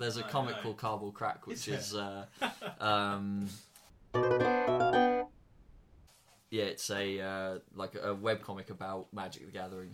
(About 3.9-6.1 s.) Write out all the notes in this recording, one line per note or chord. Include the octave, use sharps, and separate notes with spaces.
B2 D5
C5
B4
B3 D4 C5
B2 E5
F5
B3 D4 G5